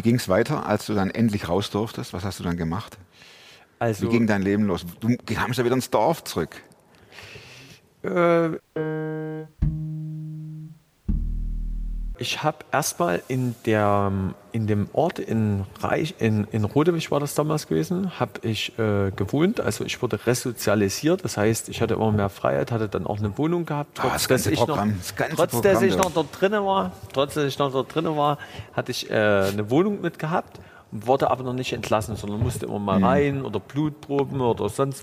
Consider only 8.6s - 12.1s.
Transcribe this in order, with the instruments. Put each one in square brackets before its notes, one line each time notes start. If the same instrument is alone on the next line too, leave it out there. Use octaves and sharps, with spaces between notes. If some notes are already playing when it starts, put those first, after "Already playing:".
[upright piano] D#3
[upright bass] D#3
D#1 D#3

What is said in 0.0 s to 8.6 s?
ging es weiter, als du dann endlich raus durftest? Was hast du dann gemacht? Also, Wie ging dein Leben los? Du kamst ja wieder ins Dorf zurück. Äh,